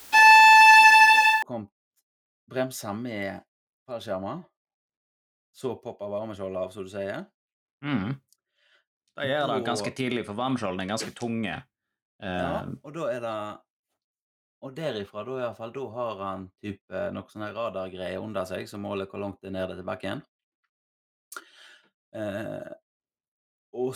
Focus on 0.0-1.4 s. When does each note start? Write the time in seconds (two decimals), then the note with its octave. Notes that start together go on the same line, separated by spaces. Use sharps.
0.14 A5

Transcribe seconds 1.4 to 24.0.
kommet bremsa med fallskjermer, så popper varmeskjoldet av, som du sier. Mhm. Det gjør det ganske tidlig, for varmskjoldene er ganske tunge. Eh, Ja, og da er det Og derifra, da iallfall, da har han type noe sånne radargreier under seg som måler hvor langt det er nede til bakken. Eh, og